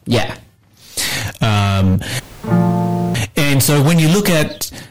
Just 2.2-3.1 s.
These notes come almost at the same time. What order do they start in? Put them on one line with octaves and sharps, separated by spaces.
A3 A#2 F3